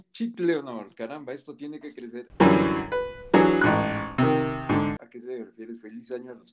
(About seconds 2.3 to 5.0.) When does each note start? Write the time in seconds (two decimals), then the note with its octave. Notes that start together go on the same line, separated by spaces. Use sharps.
2.40 F#2 D3 E3 F#3 G3
2.92 B4
3.34 E3 F#3 D4 F#4 G#4
3.61 A1 G#2 F#6
4.18 C3 D#3
4.69 G#2 D3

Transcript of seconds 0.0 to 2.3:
Chick Leonor. Caramba, esto tiene que crecer.